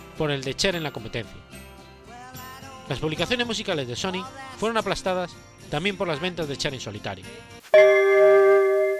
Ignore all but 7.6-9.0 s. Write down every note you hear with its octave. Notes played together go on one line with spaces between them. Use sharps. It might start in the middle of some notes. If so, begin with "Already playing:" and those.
G4 D#5 C7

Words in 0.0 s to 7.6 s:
por el de Cher en la competencia. Las publicaciones musicales de Sony fueron aplastadas también por las ventas de Cher en solitario,